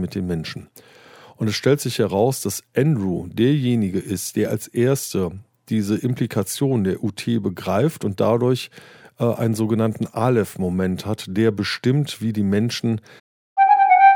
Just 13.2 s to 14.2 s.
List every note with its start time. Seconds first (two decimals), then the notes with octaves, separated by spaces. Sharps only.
13.57 G5
13.68 G#5
13.78 G5
13.89 F#5
13.98 G5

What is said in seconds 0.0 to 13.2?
mit den Menschen? Und es stellt sich heraus, dass Andrew derjenige ist, der als Erster diese Implikation der UT begreift und dadurch äh, einen sogenannten Aleph-Moment hat, der bestimmt, wie die Menschen